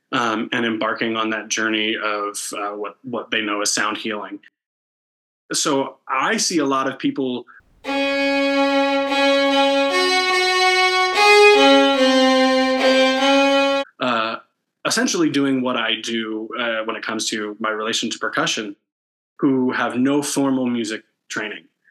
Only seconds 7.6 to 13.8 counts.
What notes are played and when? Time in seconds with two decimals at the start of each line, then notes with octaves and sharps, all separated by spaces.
7.85 C#4
9.08 C#4
9.50 C#4
9.91 F#4
10.31 F#4
11.14 G#4
11.55 C#4
11.96 C4
12.78 C4
13.19 C#4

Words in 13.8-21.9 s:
uh, essentially doing what I do uh, when it comes to my relation to percussion, who have no formal music training.